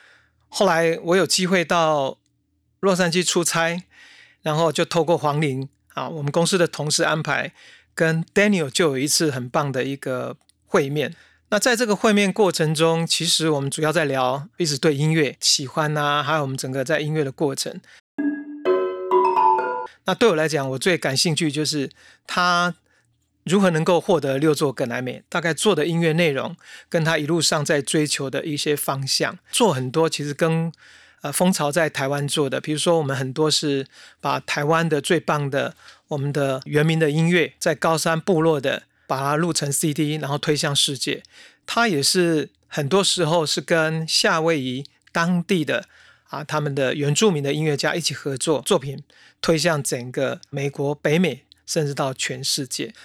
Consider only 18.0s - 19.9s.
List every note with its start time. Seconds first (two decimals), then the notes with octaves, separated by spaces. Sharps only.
18.18 D4
18.65 F#4 A#4 C#5
19.11 F#4 B5
19.25 A#5
19.36 A5 B5
19.58 B4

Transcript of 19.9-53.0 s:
那对我来讲，我最感兴趣就是他如何能够获得六座格莱美，大概做的音乐内容，跟他一路上在追求的一些方向，做很多其实跟。呃，蜂巢在台湾做的，比如说我们很多是把台湾的最棒的 我们的原民的音乐，在高山部落的，把它录成 CD，然后推向世界。它也是很多时候是跟夏威夷当地的啊他们的原住民的音乐家一起合作，作品推向整个美国、北美，甚至到全世界。